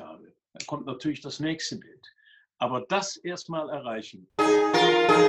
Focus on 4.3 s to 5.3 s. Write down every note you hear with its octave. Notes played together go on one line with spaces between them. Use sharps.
D#4 G#4
F4 A#4
D#4 G#4